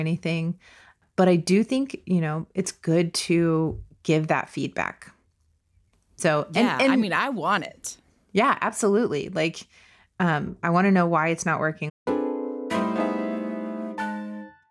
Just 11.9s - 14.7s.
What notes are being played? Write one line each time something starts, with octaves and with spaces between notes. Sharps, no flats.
C4 D4 F4 G#4 A4 B4
A2 G3 A3 D#4 E4 C5
B3 D#4 G#4 C5 E5
G#3 A5 F#6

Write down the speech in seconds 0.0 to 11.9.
anything. But I do think, you know, it's good to give that feedback. So, and- Yeah, and, I mean, I want it. yeah, absolutely. Like, um, I want to know why it's not working.